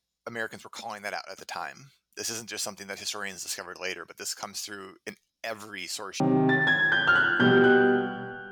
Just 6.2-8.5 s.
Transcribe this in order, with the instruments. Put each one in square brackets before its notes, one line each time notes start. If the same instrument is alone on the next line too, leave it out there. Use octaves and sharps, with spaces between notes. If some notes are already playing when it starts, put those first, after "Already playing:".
Already playing: [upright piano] C3 D#3 F#3
A6
G#6
G6
F6
F#6
B2 G3 G6
F#6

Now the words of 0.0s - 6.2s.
Americans were calling that out at the time. This isn't just something that historians discovered later, but this comes through in every source